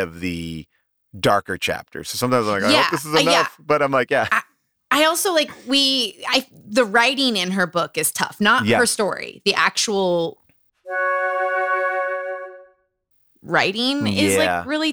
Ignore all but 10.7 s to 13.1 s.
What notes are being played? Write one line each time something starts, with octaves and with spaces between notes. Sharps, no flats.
F#4 C#5